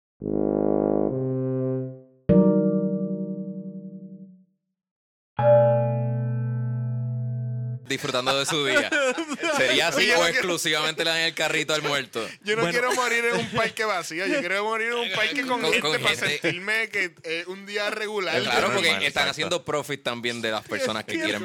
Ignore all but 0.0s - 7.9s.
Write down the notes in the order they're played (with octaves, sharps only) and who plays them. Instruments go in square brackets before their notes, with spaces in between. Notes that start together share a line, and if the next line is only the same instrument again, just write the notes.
[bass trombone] G#1
C3
[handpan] D#3 F#3 G3 A#4 D5
[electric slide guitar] B2 A3 G#5 [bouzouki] D5 F5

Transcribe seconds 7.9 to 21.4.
disfrutando de su día. Sería así o exclusivamente le dan el carrito al muerto. Yo no Bueno. quiero morir en un parque vacío, yo quiero morir en un parque con, Con- gente con para gente. sentirme que es un día regular. Claro, porque normal, están exacto. haciendo profit también de las personas que Tienes quieren